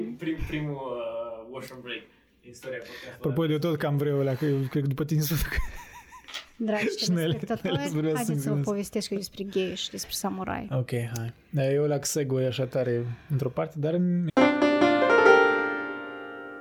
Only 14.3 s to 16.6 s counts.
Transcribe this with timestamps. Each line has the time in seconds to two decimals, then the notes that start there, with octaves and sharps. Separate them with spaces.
14.37 C4
14.41 D4
14.62 D4
14.81 D4 F4
15.02 C5
15.09 A#4
15.18 A4
15.25 G4 A#4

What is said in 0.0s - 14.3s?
prim, primul uh, wash and break din istoria podcastului. Apropo de tot cam vreau, alea, că eu cred că după tine să fac. Dragi Și Nele- Nele telespectatori, să vreau să haideți să vă înțeles. povestesc eu despre gay și despre samurai. Ok, hai. Da, eu la segue așa tare într-o parte, dar e